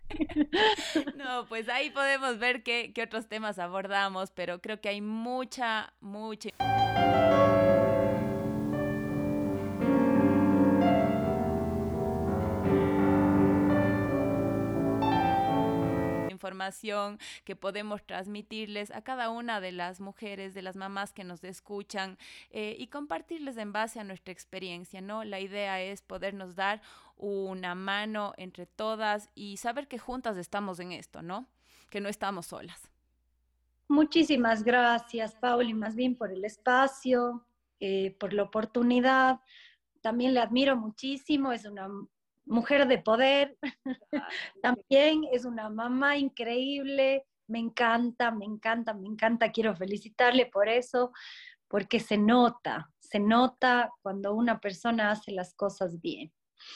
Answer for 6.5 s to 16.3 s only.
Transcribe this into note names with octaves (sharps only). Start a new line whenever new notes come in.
A1 G5
G5
G2 F3 F5
E5
A1 C#5
G2 F3
F1
F2 D3
F1 D5
F2 D3
G2
F3 A#3 C#4
G2
F3 A#3 C#4
F5
F1 E5
E2 E3 G3 A#3
F1
E2 E3 G3 A#3
G1
F2 D3 G3 D4
G1
F2 D3 G3 D4
A1 D5
A2 E3 G3 C#4
A1
A2 E3 G3 C#4
A5
F2 G5
E3 A3 C#4
F2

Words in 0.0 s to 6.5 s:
No, pues ahí podemos ver qué, otros temas abordamos, pero creo que hay mucha, mucha